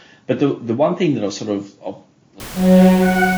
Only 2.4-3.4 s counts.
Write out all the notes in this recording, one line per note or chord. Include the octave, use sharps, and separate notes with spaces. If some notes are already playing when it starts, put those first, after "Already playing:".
F#3
F#5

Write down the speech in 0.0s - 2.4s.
but the the one thing that I've sort of